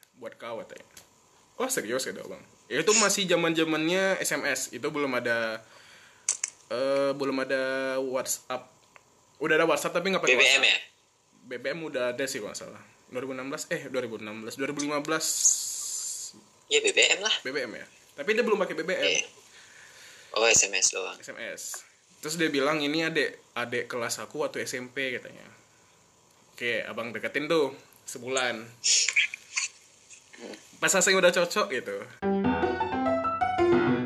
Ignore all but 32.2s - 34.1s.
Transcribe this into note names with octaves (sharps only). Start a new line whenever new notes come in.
G3
E2
F#4
A5
C4
E5
E6
F#5
F4
B1
B2